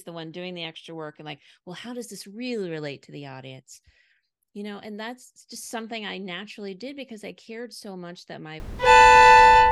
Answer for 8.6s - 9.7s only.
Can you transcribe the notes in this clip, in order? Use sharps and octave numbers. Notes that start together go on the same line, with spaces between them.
B4 A5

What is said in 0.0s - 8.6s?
the one doing the extra work and like, well, how does this really relate to the audience? You know, and that's just something I naturally did because I cared so much that my